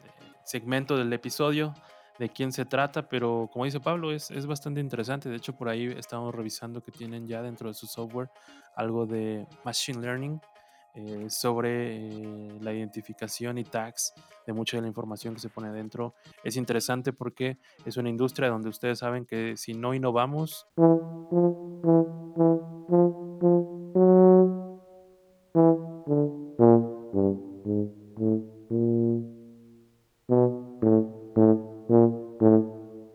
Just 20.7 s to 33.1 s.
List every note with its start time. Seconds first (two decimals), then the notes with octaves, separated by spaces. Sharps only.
20.78 E3
21.32 F3
21.84 E3
22.38 E3
22.90 F3
23.43 F3
23.96 F#3
25.55 E3
26.08 D3
26.60 A#2
27.14 G2
27.66 G#2
28.19 A2
28.71 A#2
30.30 B2
30.82 A2
31.36 A2
31.89 A#2
32.41 A2